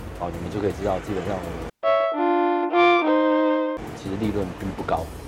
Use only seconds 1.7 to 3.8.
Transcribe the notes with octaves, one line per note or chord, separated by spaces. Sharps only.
C#5 E5
D4 F4
F4 D6
D#4 C5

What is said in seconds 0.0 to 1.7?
好，你们就可以知道基本上我们